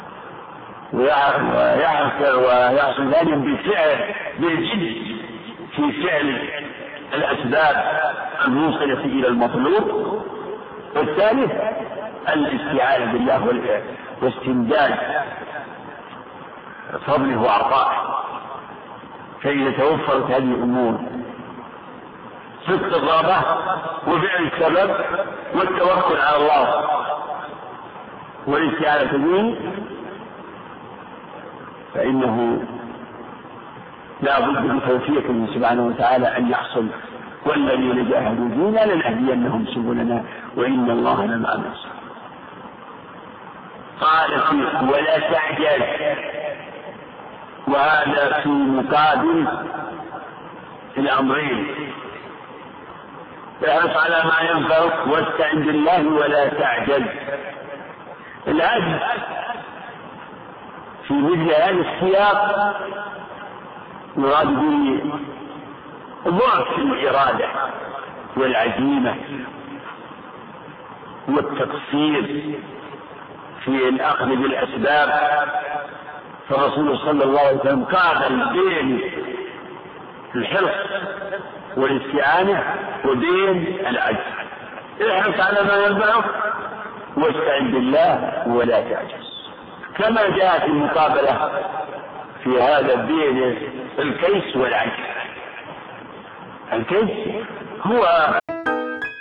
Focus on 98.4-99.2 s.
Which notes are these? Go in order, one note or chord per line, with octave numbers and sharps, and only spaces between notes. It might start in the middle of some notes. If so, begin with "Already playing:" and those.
E4
B3 D#4 A4 G5 D#6 G6
G#6 D#7